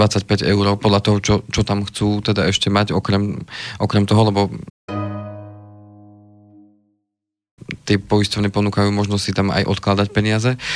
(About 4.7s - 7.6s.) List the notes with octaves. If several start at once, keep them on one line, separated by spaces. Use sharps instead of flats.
G#2 B4 D#5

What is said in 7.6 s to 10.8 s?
tie poisťovne ponúkajú možnosť si tam aj odkladať peniaze.